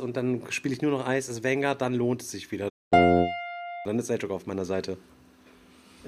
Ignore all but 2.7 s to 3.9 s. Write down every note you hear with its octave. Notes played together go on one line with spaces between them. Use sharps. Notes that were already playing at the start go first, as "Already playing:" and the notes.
F2 F5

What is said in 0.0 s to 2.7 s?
und dann spiele ich nur noch ISS Vanguard, dann lohnt es sich wieder.